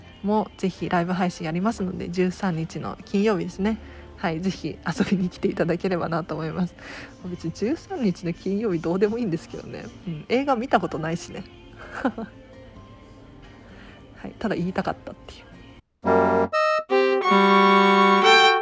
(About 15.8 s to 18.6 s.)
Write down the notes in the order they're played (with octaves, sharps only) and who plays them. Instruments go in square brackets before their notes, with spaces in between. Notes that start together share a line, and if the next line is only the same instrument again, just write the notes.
[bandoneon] F#2 G3 A#3
D#5 E6
[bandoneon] C4 [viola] G4
[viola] G3 C#6 [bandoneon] F#4
[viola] A4 G5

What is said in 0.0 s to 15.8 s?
もぜひライブ配信やりますので13日の金曜日ですね。はい。ぜひ遊びに来ていただければなと思います。別に13日の金曜日どうでもいいんですけどね、うん、映画見たことないしね。はい、ただ言いたかったっていう。